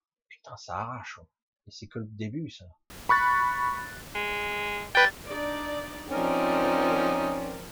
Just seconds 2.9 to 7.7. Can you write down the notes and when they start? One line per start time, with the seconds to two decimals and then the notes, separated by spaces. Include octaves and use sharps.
3.09 B5 C#6 F#6 A6
4.15 G#3
4.95 G3 B4 G5 A6
5.27 D4 D#4 D5
6.11 F3 C4 C#4 D#4 A#4 D5